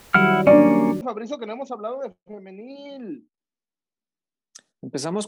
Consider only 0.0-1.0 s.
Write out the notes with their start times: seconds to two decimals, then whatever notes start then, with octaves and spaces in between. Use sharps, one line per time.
0.14 D#3 F#3 G3 E4 F#5 F6
0.47 A#3 C#4 D4 D5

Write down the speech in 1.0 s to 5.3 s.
Fabricio que no hemos hablado de femenil. ¿Empezamos